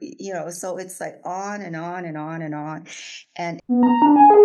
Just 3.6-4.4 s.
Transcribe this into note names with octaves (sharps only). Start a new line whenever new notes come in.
B3
A#5
D4
G#5
G#4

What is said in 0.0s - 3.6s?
you know, so it's like on and on and on and on. And